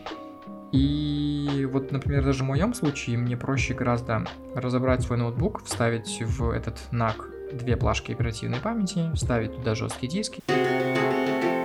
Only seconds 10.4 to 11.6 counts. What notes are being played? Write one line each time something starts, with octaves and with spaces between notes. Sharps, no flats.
C3 F#4 G#4
C3
C3
A3 F#4 G#4
C3
A3
F3 G4 A4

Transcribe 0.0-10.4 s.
И вот, например, даже в моем случае мне проще гораздо разобрать свой ноутбук, вставить в этот NAC две плашки оперативной памяти, вставить туда жесткий диск